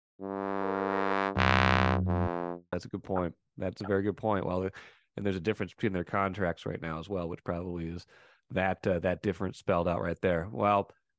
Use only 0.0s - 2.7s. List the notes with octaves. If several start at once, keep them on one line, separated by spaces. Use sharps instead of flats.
G2
A#4
C2 F#2
F2